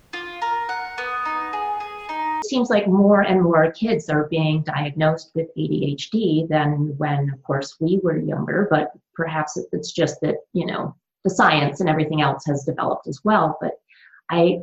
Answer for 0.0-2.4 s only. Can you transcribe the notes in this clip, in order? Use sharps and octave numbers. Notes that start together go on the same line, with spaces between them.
F4
A#4
F#5
B3
D#4
G#4
G#4
D#4